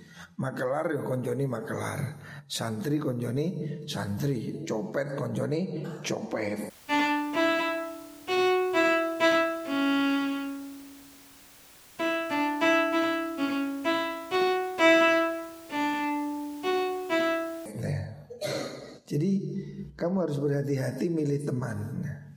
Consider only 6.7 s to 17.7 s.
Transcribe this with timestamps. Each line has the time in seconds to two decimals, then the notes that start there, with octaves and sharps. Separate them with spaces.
6.89 D4
7.35 E4
8.28 F#4
8.74 E4
9.20 E4
9.67 C#4
11.99 E4
12.30 D4
12.61 E4
12.93 E4
13.38 C#4
13.85 E4
14.31 F#4
14.79 E4
15.70 D4
16.64 F#4
17.10 E4